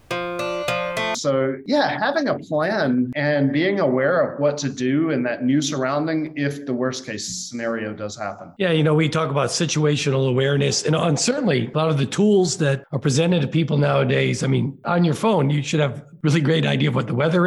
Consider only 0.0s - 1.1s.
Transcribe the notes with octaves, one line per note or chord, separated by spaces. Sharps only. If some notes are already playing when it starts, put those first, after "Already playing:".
F3
D4
F3
A3